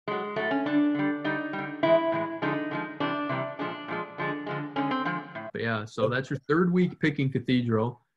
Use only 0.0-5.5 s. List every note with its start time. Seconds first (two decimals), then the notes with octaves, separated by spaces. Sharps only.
0.08 A2 F#3 G#3
0.36 A2 F#3 A3
0.51 C#4
0.66 D3 G3 D4
0.94 D3 G3
1.24 D3 G3 D#4
1.53 G3
1.58 D3
1.83 A2 E3 G#3 E4
2.12 A2 E3 G#3
2.42 D3 F3 G#3 D#4
2.71 D3 F3 G#3
3.00 C3 E3 G3 D4
3.29 C3 E3 G3
3.59 A#2 F3 G#3 D4
3.88 A#2 F3 G#3
4.18 D3 F3 G#3
4.46 D3 F3 G#3
4.76 D3 F3 G#3 C#4
4.91 C4
5.05 D3 F3 G#3 C4
5.35 A2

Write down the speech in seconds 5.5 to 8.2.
But yeah, so that's your third week picking Cathedral.